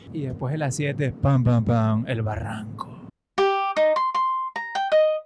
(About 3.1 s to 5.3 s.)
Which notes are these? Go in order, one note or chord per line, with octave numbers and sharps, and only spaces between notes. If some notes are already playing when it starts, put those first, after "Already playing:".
G4
D#4
C6
C6
A#5
G5
D#5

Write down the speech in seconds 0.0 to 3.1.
Y después de las 7, pam, pam, pam, el barranco.